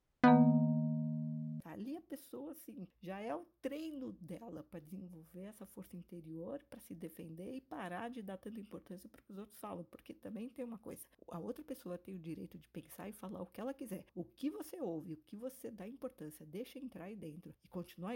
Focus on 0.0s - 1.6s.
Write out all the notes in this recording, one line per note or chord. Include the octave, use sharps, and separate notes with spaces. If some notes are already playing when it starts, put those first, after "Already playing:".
D#3 A#3 B3